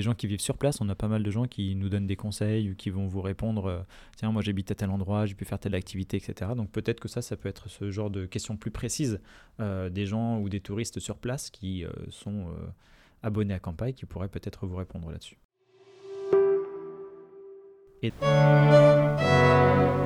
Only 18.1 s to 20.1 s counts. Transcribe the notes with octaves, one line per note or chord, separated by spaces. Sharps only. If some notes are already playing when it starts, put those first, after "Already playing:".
D3 A3 D4 C#5
D5
F#2 C#3 F#3 B3 E5